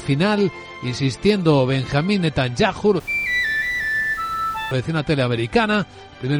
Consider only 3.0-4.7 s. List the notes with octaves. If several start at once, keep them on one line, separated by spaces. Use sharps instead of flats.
D7
B6
A6
B6
A6
E6
A5